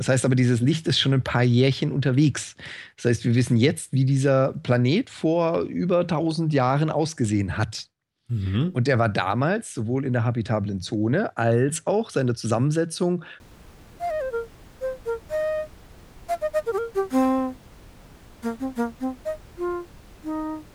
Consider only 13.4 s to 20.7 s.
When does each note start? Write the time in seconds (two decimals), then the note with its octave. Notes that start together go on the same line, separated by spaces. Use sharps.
14.00 F5
14.10 D#5
14.21 C5
14.32 A#4
14.81 C5
15.06 A#4
15.31 D#5
16.29 F5
16.42 D#5
16.54 D#5
16.66 A#4
16.73 G4
16.78 A#4
16.95 G4
17.12 C4
18.43 A#3
18.60 C4
18.76 A#3
19.00 C4
19.25 D#5
19.58 F4
20.24 D#4